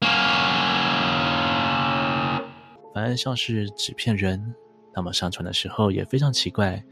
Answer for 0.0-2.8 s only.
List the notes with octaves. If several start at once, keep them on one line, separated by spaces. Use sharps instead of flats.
A#3 C#4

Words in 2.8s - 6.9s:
反而像是纸片人。他们上船的时候也非常奇怪。